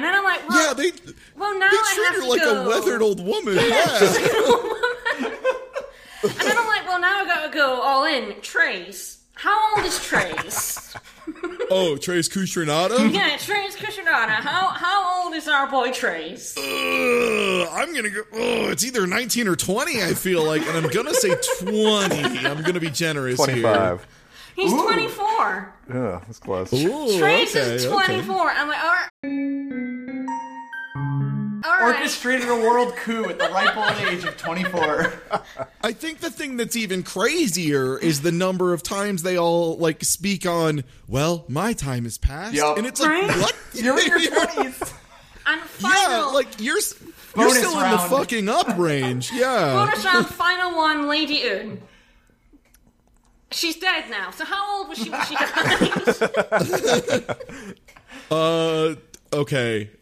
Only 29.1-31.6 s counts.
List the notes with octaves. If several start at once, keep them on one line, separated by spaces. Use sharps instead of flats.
C#4
B3
C4
A#5
G6
C#3
G#3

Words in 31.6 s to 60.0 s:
all right. Orchestrated a world coup at the ripe old age of 24. I think the thing that's even crazier is the number of times they all like speak on. Well, my time has passed, Yup. and it's like Right? what? You're in your 20s. And yeah, final, like you're you're Bonus still in the fucking up range. Yeah. bonus round, final one, Lady Une. She's dead now. So how old was she when she died? Uh, okay.